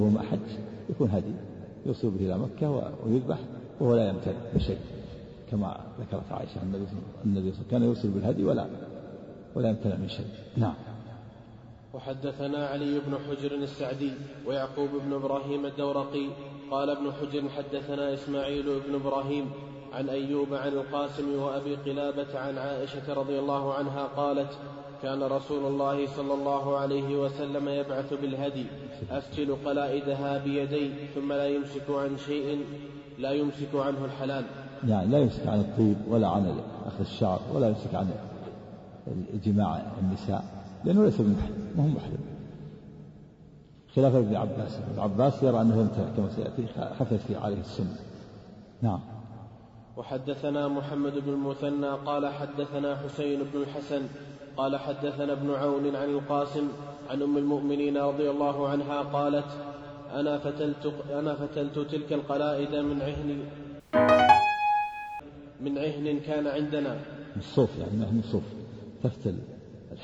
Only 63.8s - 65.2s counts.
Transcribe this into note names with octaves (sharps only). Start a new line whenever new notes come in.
G#2 G#3 B3 D#4
D#5
F#5
G#5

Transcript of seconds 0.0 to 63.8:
وهو حج يكون هدي يوصل به إلى مكة ويذبح وهو لا يمتنع بشيء كما ذكرت عائشة النبي النبي كان يوصل بالهدي ولا ولا يمتنع من شيء. نعم. وحدثنا علي بن حجر السعدي ويعقوب بن إبراهيم الدورقي قال ابن حجر حدثنا إسماعيل بن إبراهيم عن أيوب عن القاسم وأبي قلابة عن عائشة رضي الله عنها قالت كان رسول الله صلى الله عليه وسلم يبعث بالهدي أفتل قلائدها بيدي ثم لا يمسك عن شيء لا يمسك عنه الحلال. يعني لا يمسك عن الطيب ولا عن أخذ الشعر ولا يمسك عن جماع النساء لأنه ليس بمحرم ما هو محرم. خلافا ابن عباس ابن عباس يرى أنه يمتنع كما سيأتي خفت في عليه السنة نعم. وحدثنا محمد بن المثنى قال حدثنا حسين بن الحسن قال حدثنا ابن عون عن القاسم عن أم المؤمنين رضي الله عنها قالت أنا فتلت أنا فتلت تلك القلائد من عهن